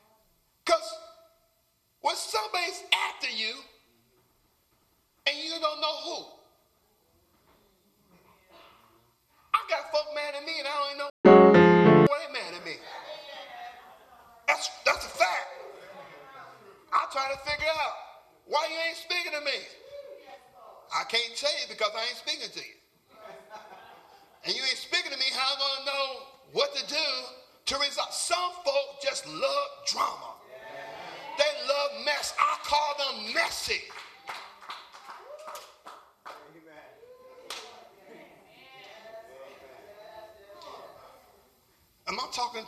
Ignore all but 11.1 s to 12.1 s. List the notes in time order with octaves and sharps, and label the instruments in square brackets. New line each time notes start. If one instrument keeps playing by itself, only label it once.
[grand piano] F#3 C#4 F#4 C#5 [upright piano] G#3
[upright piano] F3
[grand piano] D3 F3 A3